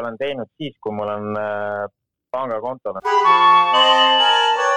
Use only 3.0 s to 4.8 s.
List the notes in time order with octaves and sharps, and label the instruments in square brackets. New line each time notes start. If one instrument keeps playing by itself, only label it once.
[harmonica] G4 F#5 [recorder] G#4 [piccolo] B5
[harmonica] F3 [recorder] A5 [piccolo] C#6
[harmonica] C4 C5 D#5 [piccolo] F#7
[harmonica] A#4 G#5
[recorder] B4 [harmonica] C#5 D5 G5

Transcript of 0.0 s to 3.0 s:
olen teinud siis, kui mul on äh, pangakontol